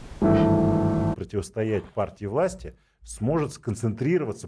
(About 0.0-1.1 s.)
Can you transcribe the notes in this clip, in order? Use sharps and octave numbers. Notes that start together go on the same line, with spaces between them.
G#1 G2 E3 A3